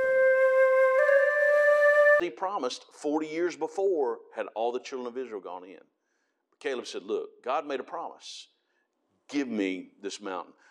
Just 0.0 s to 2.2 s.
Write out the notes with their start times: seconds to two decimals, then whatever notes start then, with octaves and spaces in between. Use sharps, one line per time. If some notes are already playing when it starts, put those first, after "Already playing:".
Already playing: C5
0.99 D5
1.08 C#5
1.19 D5